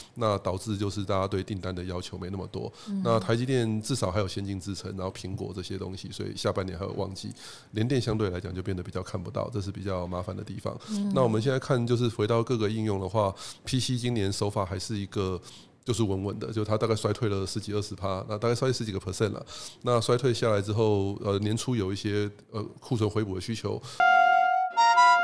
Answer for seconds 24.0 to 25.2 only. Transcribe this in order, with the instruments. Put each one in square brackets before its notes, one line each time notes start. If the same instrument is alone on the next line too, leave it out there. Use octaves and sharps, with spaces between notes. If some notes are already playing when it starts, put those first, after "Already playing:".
Already playing: [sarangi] F5 [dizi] F#5
[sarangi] F5 [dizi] A#5
[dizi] B5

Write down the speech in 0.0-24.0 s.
那导致就是大家对订单的要求没那么多。那台积电至少还有先进制程，然后苹果这些东西，所以下半年还有旺季。联电相对来讲就变得比较看不到，这是比较麻烦的地方。那我们现在看，就是回到各个应用的话，PC 今年手法还是一个 就是稳稳的，就它大概衰退了十几二十趴，那大概衰退十几个 percent 了。那衰退下来之后，呃，年初有一些呃库存回补的需求，